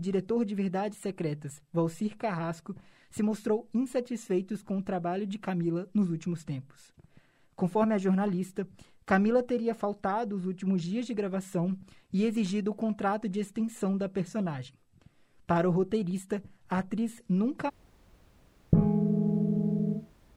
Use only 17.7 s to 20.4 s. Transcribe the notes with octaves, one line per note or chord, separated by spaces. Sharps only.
E3 G#3 A3